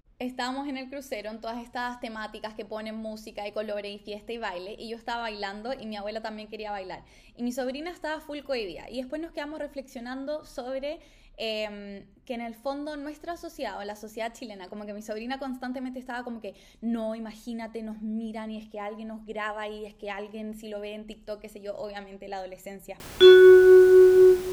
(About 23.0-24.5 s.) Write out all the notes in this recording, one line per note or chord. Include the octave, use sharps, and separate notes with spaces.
F#4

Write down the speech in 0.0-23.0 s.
estábamos en el crucero en todas estas temáticas que ponen música y colores y fiesta y baile, y yo estaba bailando y mi abuela también quería bailar. Y mi sobrina estaba full cohibida. Y después nos quedamos reflexionando sobre em, que en el fondo nuestra sociedad o la sociedad chilena, como que mi sobrina constantemente estaba como que, no, imagínate, nos miran y es que alguien nos graba y es que alguien si lo ve en TikTok, qué sé yo, obviamente la adolescencia es